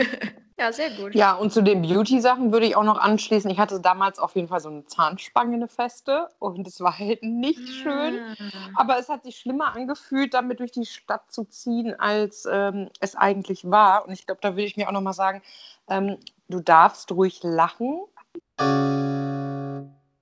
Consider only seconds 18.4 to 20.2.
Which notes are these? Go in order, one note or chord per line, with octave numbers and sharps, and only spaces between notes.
C#3 F#4 D5 G#5